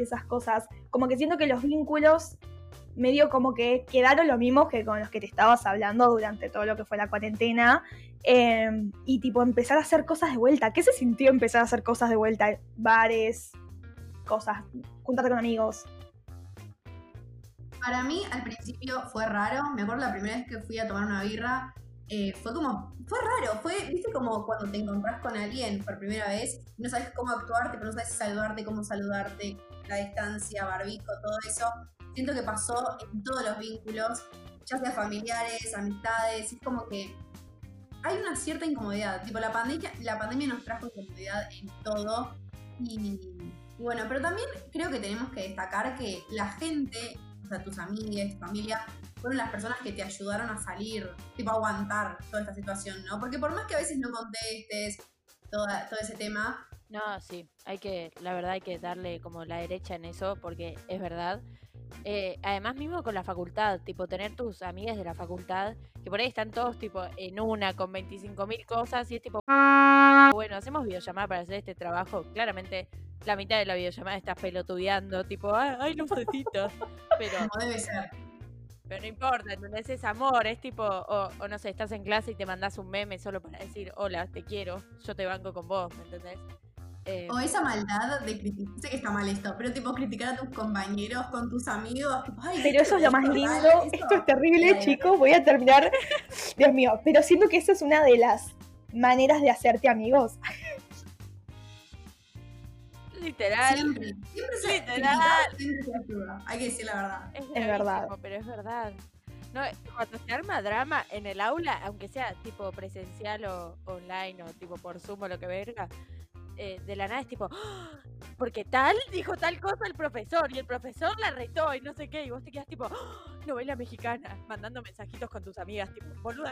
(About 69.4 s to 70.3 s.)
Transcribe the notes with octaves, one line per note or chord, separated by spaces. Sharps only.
C#4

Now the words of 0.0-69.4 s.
esas cosas, como que siento que los vínculos medio como que quedaron lo mismo que con los que te estabas hablando durante todo lo que fue la cuarentena. eh, y tipo empezar a hacer cosas de vuelta. ¿Qué se sintió empezar a hacer cosas de vuelta? Bares, cosas, juntarte con amigos. Para mí, al principio fue raro. Me acuerdo la primera vez que fui a tomar una birra. eh, fue como, fue raro, fue, viste como cuando te encontrás con alguien por primera vez, no sabes cómo actuarte, pero no sabes saludarte, cómo saludarte, la distancia, barbico, todo eso. Siento que pasó en todos los vínculos, ya sea familiares, amistades, es como que hay una cierta incomodidad. Tipo, la pandemia, la pandemia nos trajo incomodidad en todo. Y, y bueno, pero también creo que tenemos que destacar que la gente, o sea, tus amigas, tu familia, fueron las personas que te ayudaron a salir, tipo a aguantar toda esta situación, ¿no? Porque por más que a veces no contestes toda, todo ese tema, No, sí, hay que, la verdad hay que darle como la derecha en eso, porque es verdad. Eh, además, mismo con la facultad, tipo, tener tus amigas de la facultad, que por ahí están todos, tipo, en una con 25 mil cosas, y es tipo,